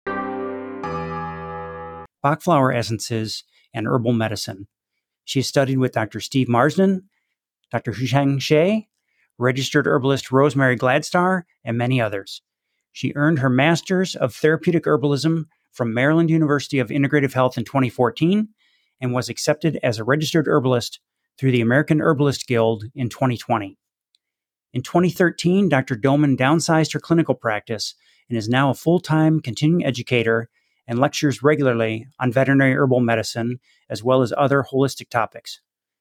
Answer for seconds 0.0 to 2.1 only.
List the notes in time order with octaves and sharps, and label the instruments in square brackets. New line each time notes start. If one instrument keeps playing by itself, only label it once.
[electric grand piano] G2 C4 [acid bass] G4
[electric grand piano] E2 G#5 D6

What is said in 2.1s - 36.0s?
Bach flower essences, and herbal medicine. She has studied with Dr. Steve Marsden, Dr. Huisheng Xie, registered herbalist Rosemary Gladstar, and many others. She earned her Master's of Therapeutic Herbalism from Maryland University of Integrative Health in 2014 and was accepted as a registered herbalist through the American Herbalist Guild in 2020. In 2013, Dr. Dohmen downsized her clinical practice and is now a full time continuing educator and lectures regularly on veterinary herbal medicine as well as other holistic topics.